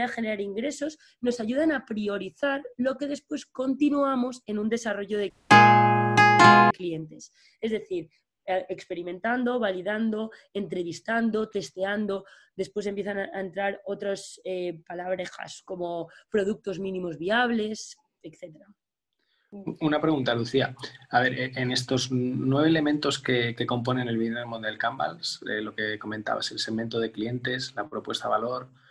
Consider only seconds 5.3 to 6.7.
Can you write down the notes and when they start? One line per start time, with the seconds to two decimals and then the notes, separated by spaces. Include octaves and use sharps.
5.51 A#2 G#3 G#4
6.17 G#4
6.39 B2 G#3 F4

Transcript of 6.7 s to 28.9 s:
clientes. Es decir, eh, experimentando, validando, entrevistando, testeando. Después empiezan a entrar otras eh, palabras como productos mínimos viables, etcétera. Una pregunta, Lucía. A ver, e, en estos nueve elementos que, componen el business model Canvas, eh, lo que comentabas, el segmento de clientes, la propuesta de valor,